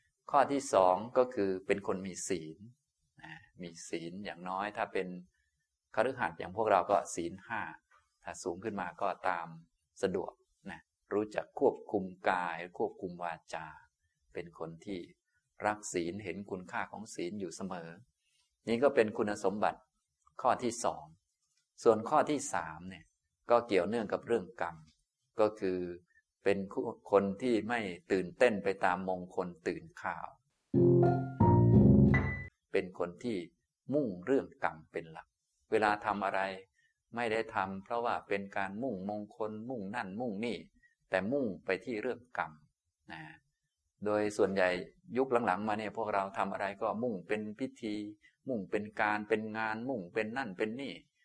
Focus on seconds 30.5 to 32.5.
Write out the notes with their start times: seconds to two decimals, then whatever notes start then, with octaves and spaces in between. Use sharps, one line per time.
30.74 C3 F3 C4
31.03 F5
31.40 A#1 A#5
31.73 C#2 F#2 C3
32.14 B6